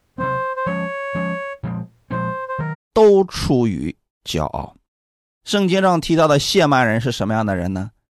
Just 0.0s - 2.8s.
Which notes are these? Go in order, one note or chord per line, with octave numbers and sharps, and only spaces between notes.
C3 F#3 C4 C5
C5
F3 G#3 C#4 C#5
F3 G#3 C#4
A#2 F3 G#3 C4
A#2 F3 G#3 C4 C5
C5
D#3 F#3 A#4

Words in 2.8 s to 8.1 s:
都出于。骄傲，圣经上提到的谢曼人是什么样的人呢？